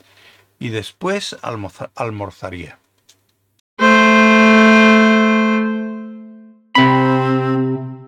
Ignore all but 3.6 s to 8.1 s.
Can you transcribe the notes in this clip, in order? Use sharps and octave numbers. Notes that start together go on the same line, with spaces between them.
A3 C5
C3 C4 B5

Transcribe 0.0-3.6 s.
Y después almorzaría.